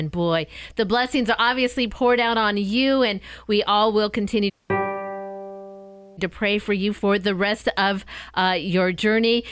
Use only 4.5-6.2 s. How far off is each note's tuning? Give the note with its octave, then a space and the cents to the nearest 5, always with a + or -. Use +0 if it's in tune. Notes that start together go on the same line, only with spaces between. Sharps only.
G3 +0 G4 +0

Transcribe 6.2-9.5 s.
to pray for you for the rest of uh, your journey.